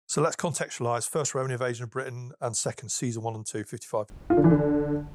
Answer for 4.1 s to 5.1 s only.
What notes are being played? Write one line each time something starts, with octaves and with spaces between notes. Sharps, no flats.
F4
D3
E3
D3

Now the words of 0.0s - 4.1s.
So let's contextualize first Roman invasion of Britain and second Caesar 1 and 2, 55,